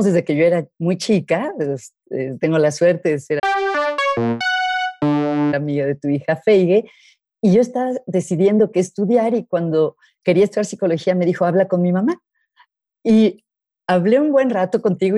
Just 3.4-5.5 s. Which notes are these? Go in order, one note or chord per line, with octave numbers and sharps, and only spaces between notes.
G4
D4
C#5
A#2
F#5
D3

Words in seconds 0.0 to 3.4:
desde que yo era muy chica, eh, tengo la suerte de ser